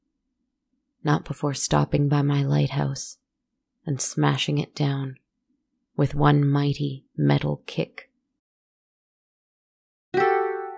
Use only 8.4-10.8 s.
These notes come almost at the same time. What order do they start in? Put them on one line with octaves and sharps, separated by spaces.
F#4 G4 A4